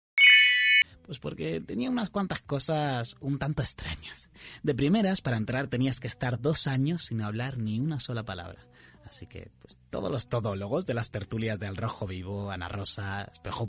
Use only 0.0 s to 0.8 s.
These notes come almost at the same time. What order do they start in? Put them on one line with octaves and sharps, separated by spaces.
C#7 F#7 D#7 B6 A6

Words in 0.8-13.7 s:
Pues porque tenía unas cuantas cosas un tanto extrañas. De primeras, para entrar tenías que estar dos años sin hablar ni una sola palabra. Así que, pues, todos los todólogos de las tertulias del Rojo Vivo, Ana Rosa, Espejo